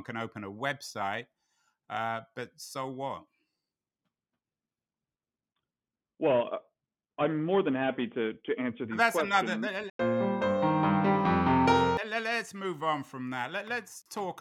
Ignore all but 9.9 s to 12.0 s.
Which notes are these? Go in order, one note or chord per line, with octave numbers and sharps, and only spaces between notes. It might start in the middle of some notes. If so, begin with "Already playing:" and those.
A#2 C5
G3
G2 C5
D#3
G2
G3
F2
C3
F2 A#4